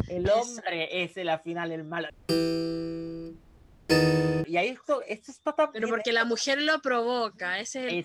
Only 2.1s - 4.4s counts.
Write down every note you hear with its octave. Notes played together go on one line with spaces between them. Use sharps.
E3 G4
E2 D#3 B3 D#4 A5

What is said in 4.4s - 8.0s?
Y ahí esto, esto está tan Pero porque la mujer lo provoca, ese es el